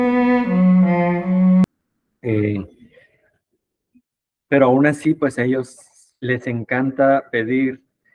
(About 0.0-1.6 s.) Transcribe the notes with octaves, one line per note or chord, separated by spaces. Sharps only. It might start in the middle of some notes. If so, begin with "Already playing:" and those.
Already playing: B3
F#3
F3
F#3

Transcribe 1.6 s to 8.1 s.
eh, pero aún así, pues a ellos les encanta pedir